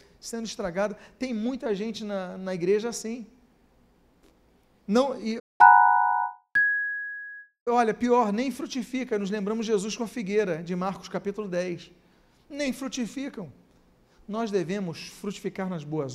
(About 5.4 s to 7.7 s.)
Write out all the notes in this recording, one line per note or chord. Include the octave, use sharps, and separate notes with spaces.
F#5 G#5 A#5 B5 F#6
G#6